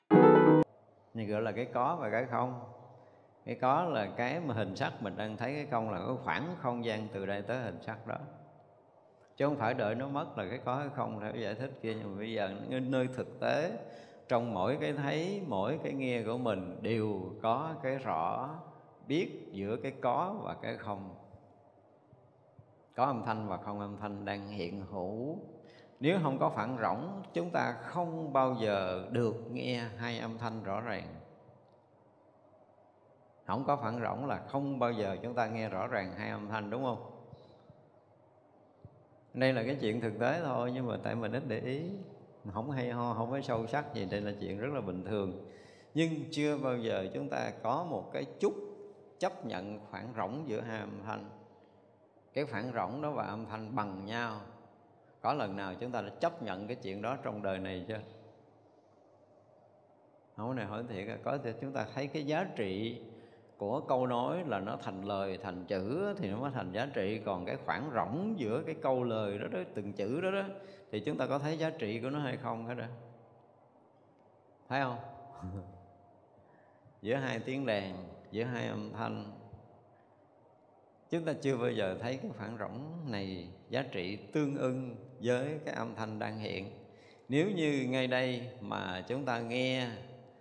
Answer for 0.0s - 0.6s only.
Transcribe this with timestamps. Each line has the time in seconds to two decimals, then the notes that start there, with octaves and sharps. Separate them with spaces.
0.11 D#3 F#3 B3 G#4
0.23 A4
0.35 B4
0.46 D#3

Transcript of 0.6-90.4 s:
Như gọi là cái có và cái không. Cái có là cái mà hình sắc, mình đang thấy cái không là cái khoảng không gian từ đây tới hình sắc đó. Chứ không phải đợi nó mất là cái có, cái không theo giải thích kia. Nhưng mà bây giờ nơi thực tế, trong mỗi cái thấy, mỗi cái nghe của mình đều có cái rõ biết giữa cái có và cái không có âm thanh và không âm thanh đang hiện hữu. Nếu không có phản rỗng, chúng ta không bao giờ được nghe hai âm thanh rõ ràng. Không có phản rỗng là không bao giờ chúng ta nghe rõ ràng hai âm thanh, đúng không? Đây là cái chuyện thực tế thôi, nhưng mà tại mình ít để ý. Không hay ho, không có sâu sắc gì, đây là chuyện rất là bình thường. Nhưng chưa bao giờ chúng ta có một cái chút chấp nhận khoảng rỗng giữa hai âm thanh cái phản rỗng đó và âm thanh bằng nhau. Có lần nào chúng ta đã chấp nhận cái chuyện đó trong đời này chưa? Không này hỏi thiệt có thể chúng ta thấy cái giá trị của câu nói là nó thành lời, thành chữ thì nó mới thành giá trị. Còn cái khoảng rỗng giữa cái câu lời đó đó, từng chữ đó đó, thì chúng ta có thấy giá trị của nó hay không hết đó thấy không? Giữa hai tiếng đàn, giữa hai âm thanh chúng ta chưa bao giờ thấy cái khoảng rỗng này giá trị tương ưng với cái âm thanh đang hiện. Nếu như ngay đây mà chúng ta nghe